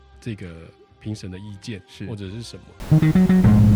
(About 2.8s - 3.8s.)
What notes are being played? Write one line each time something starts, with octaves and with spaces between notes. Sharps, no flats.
D#3
D#3
F#3
F#3
A#1 G#2 G#3